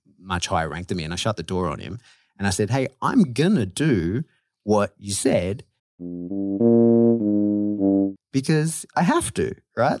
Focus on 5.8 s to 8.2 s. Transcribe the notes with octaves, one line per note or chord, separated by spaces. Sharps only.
F2
G2
A#2
G#2
G2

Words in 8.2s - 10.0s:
because I have to, right?